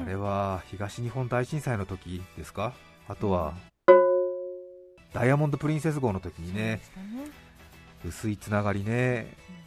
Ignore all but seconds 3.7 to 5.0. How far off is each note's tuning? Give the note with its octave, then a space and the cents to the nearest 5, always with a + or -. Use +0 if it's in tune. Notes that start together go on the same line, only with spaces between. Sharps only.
F#4 -40 C#5 -40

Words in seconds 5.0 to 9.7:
ダイヤモンド・プリンセス号の時にね。ね。薄いつながりね。